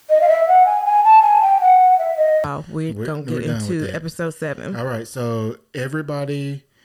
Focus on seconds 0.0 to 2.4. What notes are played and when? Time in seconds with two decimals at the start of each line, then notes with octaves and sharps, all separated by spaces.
0.09 D#5
0.21 F5
0.28 E5
0.47 F#5
0.65 G#5
0.85 G#5
1.03 A5
1.22 G#5
1.41 G5
1.60 F#5
1.98 E5
2.17 D#5